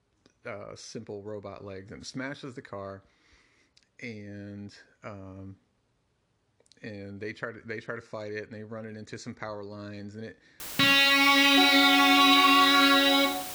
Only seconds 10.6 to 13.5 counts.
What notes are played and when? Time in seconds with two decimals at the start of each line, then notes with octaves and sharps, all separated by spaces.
10.80 C#4
11.58 F#4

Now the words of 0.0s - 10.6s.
uh, simple robot legs and smashes the car, and um, and they try to they try to fight it and they run it into some power lines and it